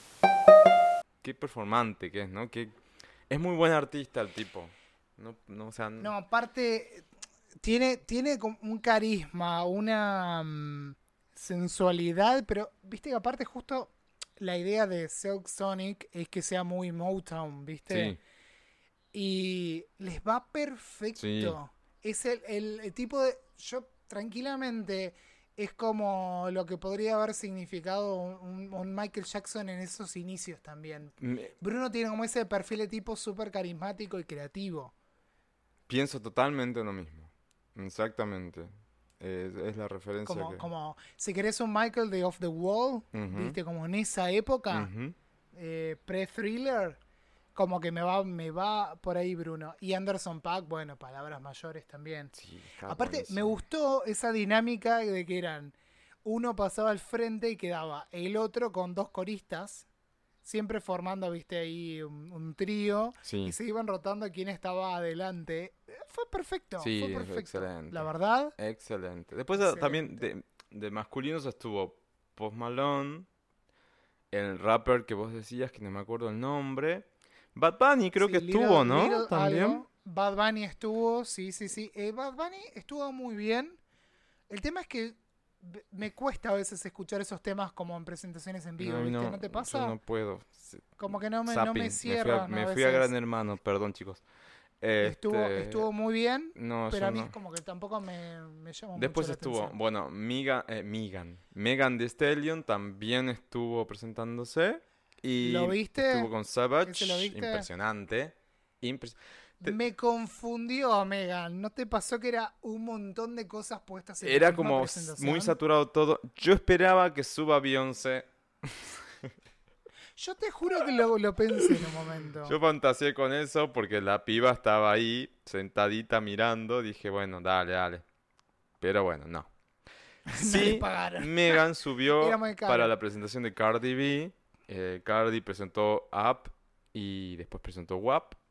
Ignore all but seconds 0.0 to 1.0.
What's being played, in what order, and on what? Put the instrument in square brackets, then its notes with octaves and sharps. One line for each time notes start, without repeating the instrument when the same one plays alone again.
[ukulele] G5
D#5
F5